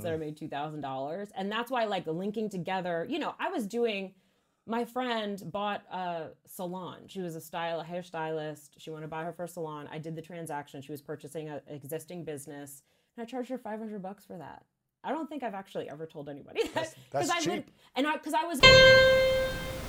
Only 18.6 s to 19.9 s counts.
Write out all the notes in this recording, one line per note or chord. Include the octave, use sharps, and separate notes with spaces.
C5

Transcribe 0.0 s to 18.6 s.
that I made $2,000. And that's why like linking together, you know, I was doing my friend bought a salon. She was a style a hairstylist. She wanted to buy her first salon. I did the transaction. She was purchasing an existing business, and I charged her 500 bucks for that. I don't think I've actually ever told anybody that that's I and because I was